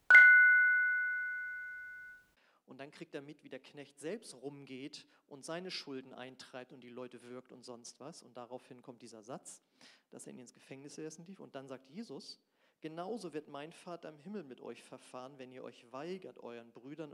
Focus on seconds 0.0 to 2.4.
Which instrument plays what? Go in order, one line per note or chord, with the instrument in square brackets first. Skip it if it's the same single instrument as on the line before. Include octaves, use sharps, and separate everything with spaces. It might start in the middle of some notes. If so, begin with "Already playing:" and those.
[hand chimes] F#6 C7